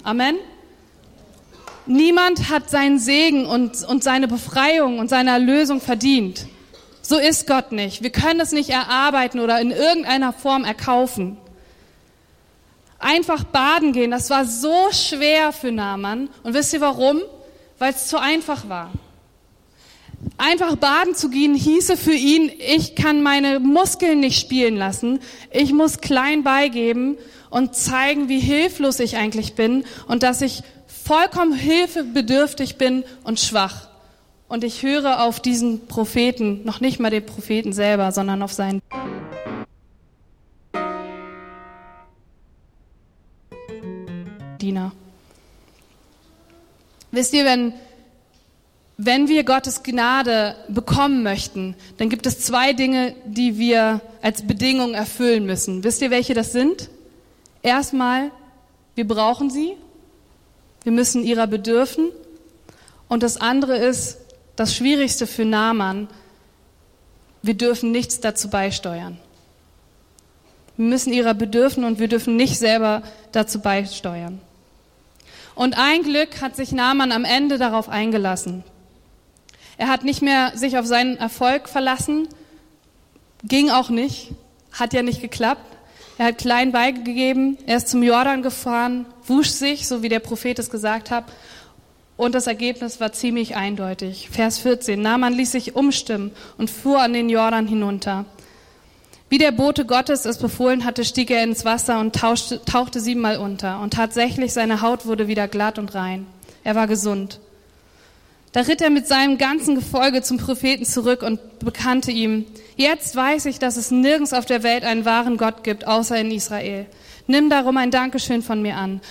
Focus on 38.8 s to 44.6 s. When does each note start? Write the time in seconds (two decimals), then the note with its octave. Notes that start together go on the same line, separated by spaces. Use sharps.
38.91 C#2 C4 C#4 G5 C6 D7
39.05 D3 G3 A#3 F#4 G4 B4
39.18 A1 D#3
39.32 C5 D#5
39.45 G#2 B2 A3 C#4
40.74 F#3 D#4 F4 D#5
43.52 B4
43.68 A3
43.82 F#3
44.07 F3
44.26 G#3
44.40 C#3